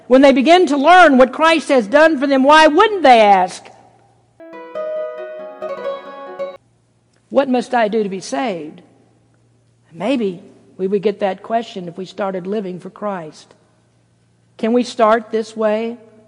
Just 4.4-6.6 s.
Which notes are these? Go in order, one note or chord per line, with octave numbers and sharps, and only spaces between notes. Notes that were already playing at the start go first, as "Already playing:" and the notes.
Already playing: E4
B4
B4 D#5
B4
F#4 D#5
C#4
F#4 D#5
C#5
B4
C#4 C#5
C#4
F#4
C#5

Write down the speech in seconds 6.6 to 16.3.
What must I do to be saved? Maybe we would get that question if we started living for Christ. Can we start this way?